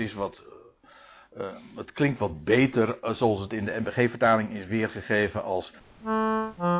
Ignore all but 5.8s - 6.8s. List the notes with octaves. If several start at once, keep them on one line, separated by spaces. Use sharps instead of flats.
A3
F3